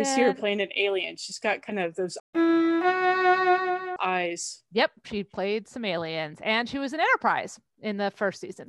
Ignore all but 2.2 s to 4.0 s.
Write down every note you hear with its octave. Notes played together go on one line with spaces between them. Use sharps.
E4
F#4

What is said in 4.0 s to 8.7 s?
eyes Yep, she played some aliens and she was in Enterprise in the first season.